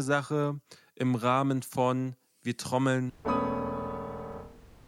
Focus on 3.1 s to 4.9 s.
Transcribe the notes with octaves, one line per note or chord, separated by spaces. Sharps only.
E1 A3 B3 C#4 B5 D#6